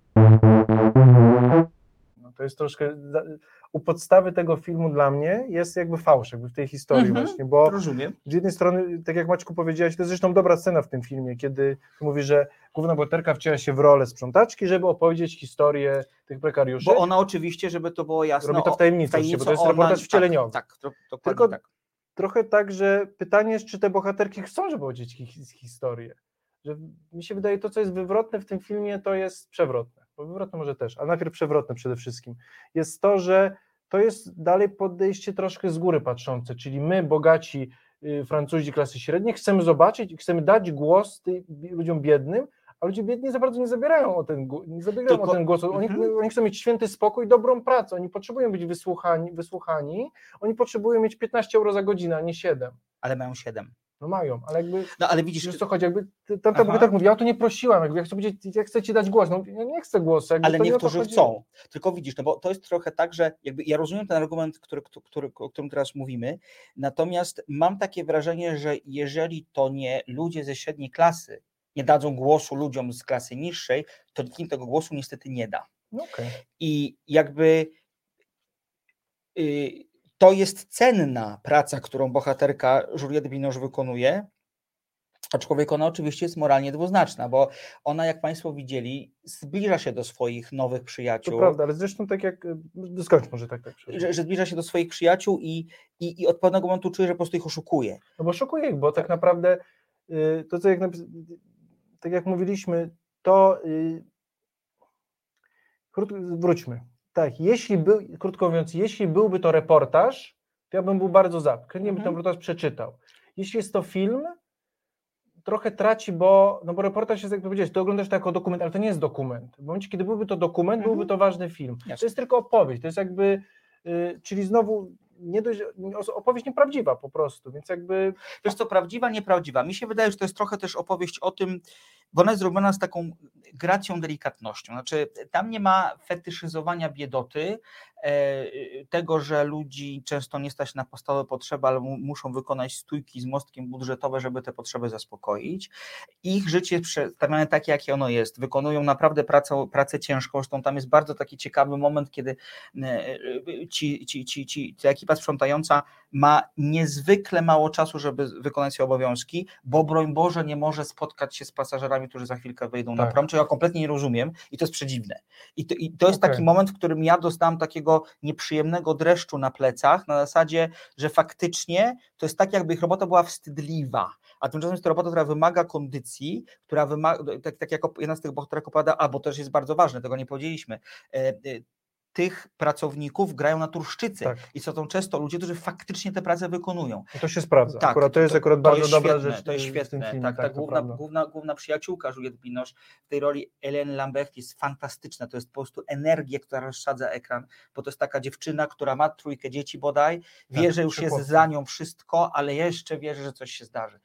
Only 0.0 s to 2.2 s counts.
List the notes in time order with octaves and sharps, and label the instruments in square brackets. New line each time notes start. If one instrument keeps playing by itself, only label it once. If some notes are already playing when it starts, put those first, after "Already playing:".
[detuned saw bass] A2
A2
A2
C3
B2
A#2
B2
E3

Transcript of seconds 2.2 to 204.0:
No to jest troszkę, u podstawy tego filmu dla mnie jest jakby fałsz, jakby w tej historii Mhm, właśnie, bo Rozumiem. z jednej strony, tak jak Maćku powiedziałeś, to jest zresztą dobra scena w tym filmie, kiedy mówi, że główna bohaterka wciela się w rolę sprzątaczki, żeby opowiedzieć historię tych prekariuszy. Bo ona oczywiście, żeby to było jasne. Robi to w tajemnicy, bo to jest reportaż wcieleniowy. Tak, tak, tro- dokładnie Tylko tak. Trochę tak, że pytanie jest, czy te bohaterki chcą, żeby his- historię. Że mi się wydaje, to co jest wywrotne w tym filmie, to jest przewrotne. Bo wywrotne może też, a najpierw przewrotne przede wszystkim. Jest to, że to jest dalej podejście troszkę z góry patrzące, czyli my, bogaci y, Francuzi klasy średniej, chcemy zobaczyć i chcemy dać głos ludziom biednym, a ludzie biedni za bardzo nie zabierają o ten, nie zabierają Tylko- o ten głos. Oni, Mhm. oni chcą mieć święty spokój, dobrą pracę. Oni potrzebują być wysłuchani, wysłuchani. Oni potrzebują mieć 15 euro za godzinę, a nie 7. Ale mają 7. No mają, ale jakby. No ale widzisz, Wiesz co chodzi, jakby t- tamta Aha. bohaterka mówi, ja o to nie prosiłam, jakby ja chcę, powiedzieć, ja chcę ci dać głos. No ja nie chcę głosu. Ale niektórzy chcą. Tylko widzisz, no bo to jest trochę tak, że jakby ja rozumiem ten argument, który, który, o którym teraz mówimy, natomiast mam takie wrażenie, że jeżeli to nie ludzie ze średniej klasy nie dadzą głosu ludziom z klasy niższej, to nikt im tego głosu niestety nie da. No okej. I jakby y, to jest cenna praca, którą bohaterka Juliette Binoche wykonuje, aczkolwiek ona oczywiście jest moralnie dwuznaczna, bo ona, jak Państwo widzieli, zbliża się do swoich nowych To przyjaciół. prawda, ale zresztą tak jak. y, Skończ może tak, tak. Że, że zbliża się do swoich przyjaciół i, i, i od pewnego momentu czuje, że po prostu ich oszukuje. No bo szokuje ich, bo tak naprawdę y, to, co jak, tak jak mówiliśmy, to y, krótko, wróćmy. Tak, jeśli był, krótko mówiąc, jeśli byłby to reportaż, to ja bym był bardzo za. Chętnie bym ten Mhm. reportaż przeczytał. Jeśli jest to film, trochę traci, bo, no bo reportaż jest, jak powiedziałeś, to oglądasz to jako dokument, ale to nie jest dokument. W momencie, kiedy byłby to dokument, byłby to ważny film. To jest tylko opowieść, to jest jakby, y, czyli znowu nie dość, opowieść nieprawdziwa po prostu, więc jakby Wiesz co, prawdziwa, nieprawdziwa. Mi się wydaje, że to jest trochę też opowieść o tym, bo ona jest zrobiona z taką gracją, delikatnością. Znaczy, tam nie ma fetyszyzowania biedoty, e, tego, że ludzi często nie stać na podstawowe potrzeby, ale mu- muszą wykonać stójki z mostkiem budżetowe, żeby te potrzeby zaspokoić. Ich życie jest przedstawione takie, jakie ono jest. Wykonują naprawdę pracę, pracę ciężką. Zresztą tam jest bardzo taki ciekawy moment, kiedy e, ci, ci, ci, ci, ta ekipa sprzątająca ma niezwykle mało czasu, żeby wykonać swoje obowiązki, bo broń Boże nie może spotkać się z pasażerami, którzy za chwilkę wejdą na Tak. prom, czego ja kompletnie nie rozumiem i to jest przedziwne. I to, i to jest Okej. taki moment, w którym ja dostałam takiego nieprzyjemnego dreszczu na plecach, na zasadzie, że faktycznie to jest tak, jakby ich robota była wstydliwa, a tymczasem jest to robota, która wymaga kondycji, która wymaga, tak, tak jak jedna z tych bohaterek opowiada, a bo też jest bardzo ważne, tego nie powiedzieliśmy, e, e, tych pracowników grają naturszczycy Tak. i są to często ludzie, którzy faktycznie tę pracę wykonują. to się sprawdza. Tak, akurat to, jest akurat bardzo jest dobra świetne, rzecz To jest w świetne. filmie. tak, ta to główna, prawda. główna, główna przyjaciółka Juliette Binoche w tej roli Hélène Lambert jest fantastyczna. To jest po prostu energia, która rozsadza ekran, bo to jest taka dziewczyna, która ma trójkę dzieci bodaj, wie, Tak, że już jest za nią wszystko, ale jeszcze wierzy, że coś się zdarzy.